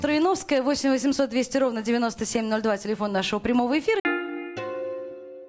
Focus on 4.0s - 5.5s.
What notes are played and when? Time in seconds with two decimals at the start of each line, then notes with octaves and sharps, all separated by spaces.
4.05 D4 F4 A#4 G5
4.57 F#4 C5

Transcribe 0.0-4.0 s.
Троиновская, 8 800 200 ровно 9702, телефон нашего прямого эфира.